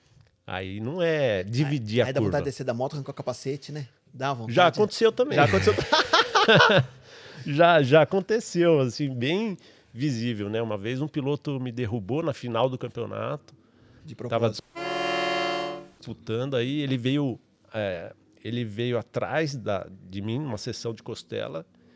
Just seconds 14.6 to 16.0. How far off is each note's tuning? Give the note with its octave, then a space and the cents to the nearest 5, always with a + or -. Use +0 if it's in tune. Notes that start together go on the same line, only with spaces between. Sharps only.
D3 -30 F#3 +0 F4 -10